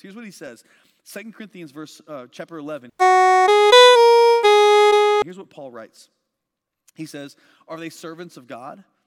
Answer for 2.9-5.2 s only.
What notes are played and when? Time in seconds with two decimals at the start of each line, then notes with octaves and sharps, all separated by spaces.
3.00 F#4
3.48 G#4
3.72 B4
3.96 A#4
4.44 G#4
4.92 G#4